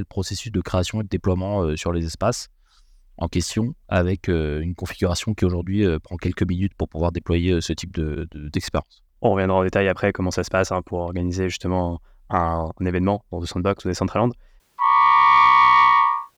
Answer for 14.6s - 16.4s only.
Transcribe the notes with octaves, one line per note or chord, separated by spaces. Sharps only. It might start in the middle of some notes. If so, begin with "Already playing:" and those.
A#5 B5 C#6 D6